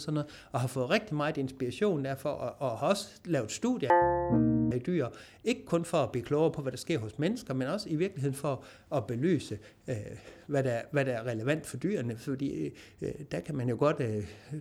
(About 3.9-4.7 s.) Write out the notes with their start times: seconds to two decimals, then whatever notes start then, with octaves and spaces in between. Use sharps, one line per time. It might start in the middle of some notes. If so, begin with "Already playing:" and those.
Already playing: F3
4.02 C#2
4.30 B2 A#3 D#4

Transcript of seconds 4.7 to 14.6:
i dyr, ikke kun for at blive klogere på, hvad der sker hos mennesker, men også i virkeligheden for at belyse, øh, hvad, der, hvad der er relevant for dyrene, fordi øh, der kan man jo godt øh,